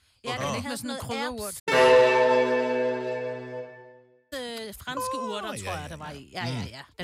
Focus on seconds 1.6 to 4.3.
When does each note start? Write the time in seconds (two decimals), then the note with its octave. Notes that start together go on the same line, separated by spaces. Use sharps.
1.68 B2 A4